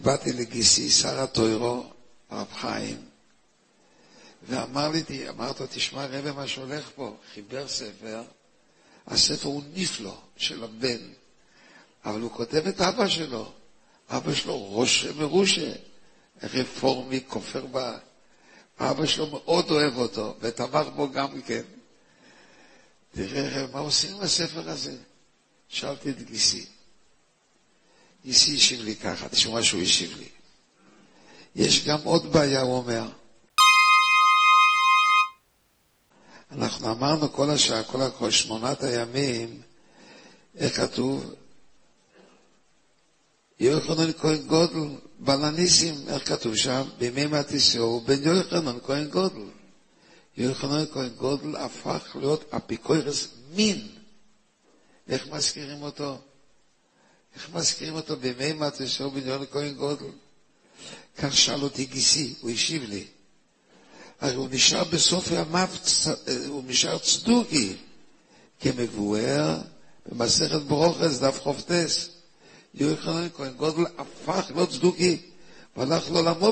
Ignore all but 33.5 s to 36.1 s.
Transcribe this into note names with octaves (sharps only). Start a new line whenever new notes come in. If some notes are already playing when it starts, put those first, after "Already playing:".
C6 D#6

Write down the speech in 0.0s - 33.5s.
באתי לגיסי, שר הטוירו, הרב חיים, ואמר לי, אמרת לו, תשמע רבי מה שהולך פה, חיבר ספר, הספר הוא נפלא של הבן, אבל הוא כותב את אבא שלו, אבא שלו ראש מרושה, רפורמי, כופר בה, אבא שלו מאוד אוהב אותו, ותמך בו גם כן. תראה, מה עושים עם הספר הזה? שאלתי את גיסי. גיסי השיב לי ככה, תשמעו מה שהוא השיב לי. יש גם עוד בעיה, הוא אומר.